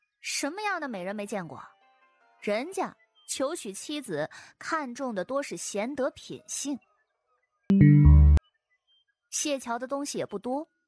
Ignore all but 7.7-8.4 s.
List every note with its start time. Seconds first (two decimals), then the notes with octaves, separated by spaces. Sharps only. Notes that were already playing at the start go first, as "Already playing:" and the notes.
Already playing: G3
7.81 D3
8.05 D2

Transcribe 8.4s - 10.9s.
谢桥的东西也不多，